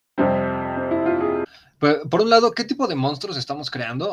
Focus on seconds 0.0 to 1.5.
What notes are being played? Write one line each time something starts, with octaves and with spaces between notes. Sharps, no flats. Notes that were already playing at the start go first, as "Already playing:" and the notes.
F2 C3 G3 C4
C4
E4
F4
G#4